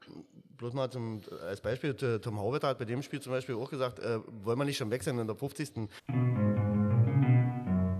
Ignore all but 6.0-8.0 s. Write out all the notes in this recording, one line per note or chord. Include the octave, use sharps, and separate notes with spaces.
C#3
B2
G#2
G#2
G#2
A#2
C#3
B2
F#2